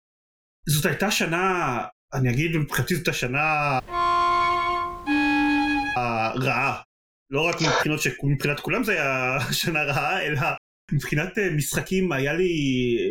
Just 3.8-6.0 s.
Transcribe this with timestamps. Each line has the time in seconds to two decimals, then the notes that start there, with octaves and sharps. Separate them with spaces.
3.90 F4 C#6
5.07 D4 G#5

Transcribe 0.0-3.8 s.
זאת הייתה שנה, אני אגיד מבחינתי זאת הייתה שנה